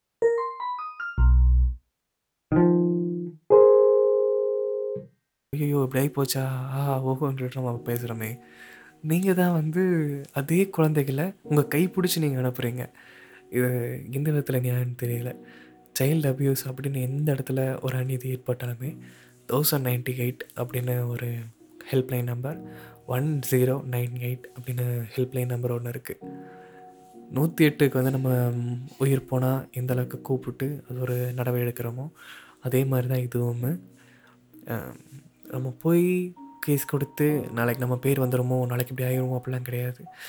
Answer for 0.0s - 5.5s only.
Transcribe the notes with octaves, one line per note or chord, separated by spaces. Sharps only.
A#4
C6
B5
D#6
F6
B1
D#3 F3
G#4 A#4 C5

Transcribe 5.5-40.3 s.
ஐயோ இப்படி ஆகி போச்சா? ஆ ஓஹோன்ட்டு நம்ம பேசுகிறோமே நீங்கள் தான் வந்து அதே குழந்தைகளை உங்கள் கை பிடிச்சி நீங்கள் அனுப்புகிறீங்க இது எந்த விதத்தில் நியாயம்னு தெரியல. சைல்டு அப்யூஸ் அப்படின்னு எந்த இடத்துல ஒரு அநீதி ஏற்பட்டாலுமே தௌசண்ட் நைன்டி எயிட் அப்படின்னு ஒரு helpline number one zero nine eight அப்படின்னு ஹெல்ப்லைன் நம்பர் ஒன்று இருக்குது நூற்றி எட்டுக்கு வந்து நம்ம உயிர் போனால் எந்த அளவுக்கு கூப்பிட்டு அது ஒரு நடவடிக்கை எடுக்கிறோமோ அதே மாதிரி தான் இதுவும் நம்ம போய் கேஸ் கொடுத்து நாளைக்கு நம்ம பேர் வந்துடுமோ நாளைக்கு இப்படி ஆகிடுமோ அப்படிலாம் கிடையாது.